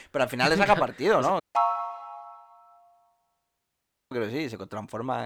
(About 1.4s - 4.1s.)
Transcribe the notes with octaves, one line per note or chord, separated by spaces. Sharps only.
F5 G#5 A#5 C#6 E6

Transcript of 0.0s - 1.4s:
Pero al final le saca partido, ¿no?